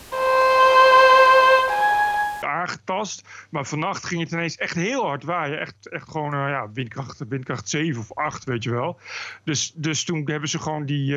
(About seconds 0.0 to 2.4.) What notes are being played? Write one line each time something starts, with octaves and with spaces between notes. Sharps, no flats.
C5
G#5